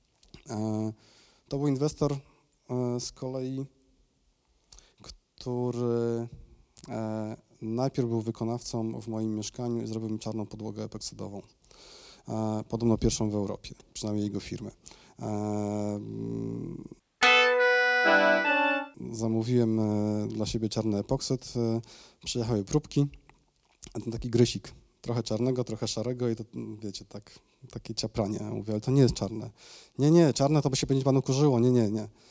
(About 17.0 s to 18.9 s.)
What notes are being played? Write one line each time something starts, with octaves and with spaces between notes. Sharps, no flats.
B3 A4
B4
G3 D4 E4
C#4 D4 A5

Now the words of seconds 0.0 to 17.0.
E, To był inwestor z kolei, który najpierw był wykonawcą w moim mieszkaniu i zrobił mi czarną podłogę epoksydową. E, Podobno pierwszą w Europie, przynajmniej jego firmy. E, mm,